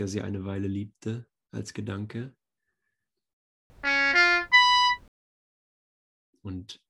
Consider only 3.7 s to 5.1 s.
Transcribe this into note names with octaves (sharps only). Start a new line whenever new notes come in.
C#4
F4
B5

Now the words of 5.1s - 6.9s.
Und